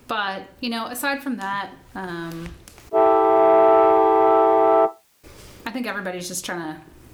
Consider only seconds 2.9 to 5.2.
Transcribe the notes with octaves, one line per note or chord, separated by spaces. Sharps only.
E4 G4 A4 E5